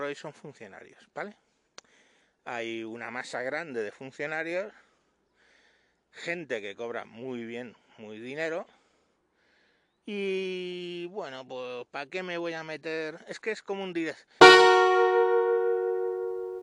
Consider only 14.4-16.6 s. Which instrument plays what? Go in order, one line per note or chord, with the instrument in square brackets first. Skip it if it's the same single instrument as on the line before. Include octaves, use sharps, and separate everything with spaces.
[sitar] F#4 A#4